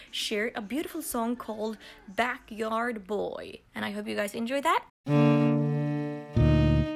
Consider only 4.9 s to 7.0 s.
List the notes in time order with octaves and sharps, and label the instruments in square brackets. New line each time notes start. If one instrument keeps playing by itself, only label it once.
[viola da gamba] D3 A#3
D3
[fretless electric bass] D2 A#2 [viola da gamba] D#4